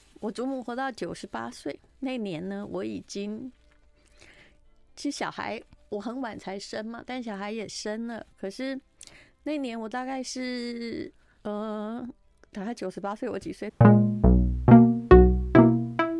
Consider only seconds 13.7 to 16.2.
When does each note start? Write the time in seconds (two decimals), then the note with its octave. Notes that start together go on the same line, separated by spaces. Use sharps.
13.81 A#2 G#3
14.24 B1
14.68 B2 A#3
15.11 B1 F#4
15.55 B2 A#3 E4
15.99 E4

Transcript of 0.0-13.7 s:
我祖母活到九十八岁那年呢，我已经其实小孩我很晚才生嘛，但小孩也生了。可是那年我大概是呃，大概九十八岁，我几岁？